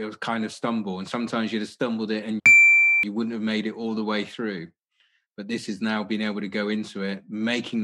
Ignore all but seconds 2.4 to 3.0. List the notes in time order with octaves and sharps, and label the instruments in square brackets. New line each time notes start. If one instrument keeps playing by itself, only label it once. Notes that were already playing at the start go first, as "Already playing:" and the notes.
[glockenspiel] D7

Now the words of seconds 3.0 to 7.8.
you wouldn't have made it all the way through. But this is now being able to go into it, making